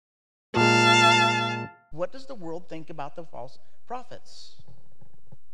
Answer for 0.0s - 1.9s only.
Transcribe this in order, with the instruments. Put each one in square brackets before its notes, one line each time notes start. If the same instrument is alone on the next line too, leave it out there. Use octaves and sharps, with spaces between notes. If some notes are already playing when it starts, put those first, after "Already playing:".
[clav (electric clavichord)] A#2 G#3 [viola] F5 [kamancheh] A5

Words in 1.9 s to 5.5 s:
What does the world think about the false prophets?